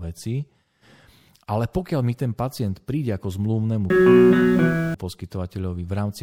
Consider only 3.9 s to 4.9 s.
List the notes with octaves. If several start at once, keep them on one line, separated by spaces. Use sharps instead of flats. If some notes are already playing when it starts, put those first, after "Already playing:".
Already playing: F#3
B2
F#3
E3